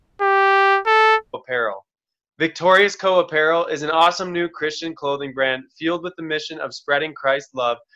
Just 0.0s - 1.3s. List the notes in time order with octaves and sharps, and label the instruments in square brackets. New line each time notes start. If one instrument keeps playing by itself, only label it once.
[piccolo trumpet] G4
A4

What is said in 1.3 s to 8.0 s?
Apparel. Victorious Co Apparel is an awesome new Christian clothing brand fueled with the mission of spreading Christ's love